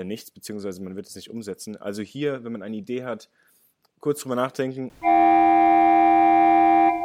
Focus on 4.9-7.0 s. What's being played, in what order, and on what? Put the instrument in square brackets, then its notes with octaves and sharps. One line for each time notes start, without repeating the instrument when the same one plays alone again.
[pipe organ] E4 F5 G5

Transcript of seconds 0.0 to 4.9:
nichts, beziehungsweise man wird es nicht umsetzen. Also hier, wenn man eine Idee hat, kurz drüber nachdenken